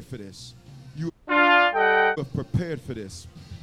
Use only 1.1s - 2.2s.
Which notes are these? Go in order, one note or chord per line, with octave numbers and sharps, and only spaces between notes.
D4 F4
G3 A4 D#5 F#5 G5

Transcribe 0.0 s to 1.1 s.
for this. You